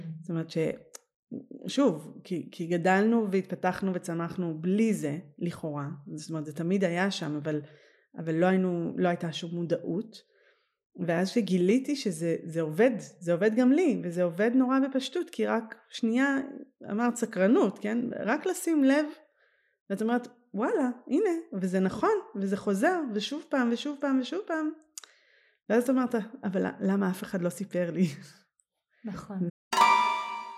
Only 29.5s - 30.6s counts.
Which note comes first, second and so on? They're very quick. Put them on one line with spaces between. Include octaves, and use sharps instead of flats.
A#5 B5 D6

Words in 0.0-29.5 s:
זאת אומרת ש... שוב, כי, כי גדלנו והתפתחנו וצמחנו בלי זה, לכאורה, זאת אומרת זה תמיד היה שם, אבל, אבל לא, היינו, לא הייתה שום מודעות. ואז שגיליתי שזה עובד, זה עובד גם לי, וזה עובד נורא בפשטות, כי רק שנייה, אמרת סקרנות, כן? רק לשים לב, ואת אומרת, וואלה, הנה, וזה נכון, וזה חוזר, ושוב פעם, ושוב פעם, ושוב פעם. ואז את אומרת, אבל למה אף אחד לא סיפר לי? נכון.